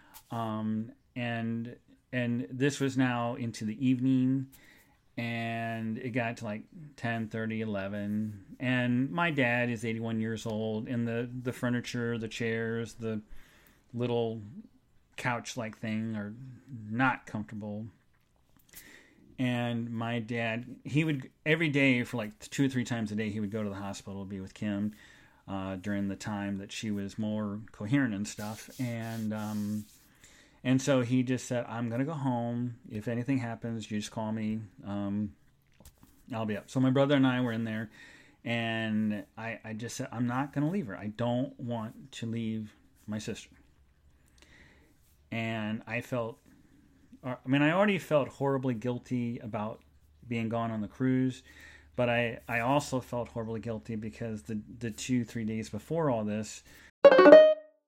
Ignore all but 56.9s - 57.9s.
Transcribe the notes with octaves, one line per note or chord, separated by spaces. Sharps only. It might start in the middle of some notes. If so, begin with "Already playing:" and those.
C#5
C5
F#4
D4
D#5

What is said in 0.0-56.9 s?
Um, and and this was now into the evening and it got to like 10 30 11 and my dad is 81 years old and the the furniture the chairs the little couch like thing or not comfortable. and my dad he would every day for like two or three times a day he would go to the hospital be with Kim uh, during the time that she was more coherent and stuff. And um, and so he just said I'm gonna go home. If anything happens you just call me. Um, I'll be up. So my brother and I were in there and I, I just said I'm not gonna leave her. I don't want to leave my sister and I felt I mean, I already felt horribly guilty about being gone on the cruise, but I, I also felt horribly guilty because the the two three days before all this,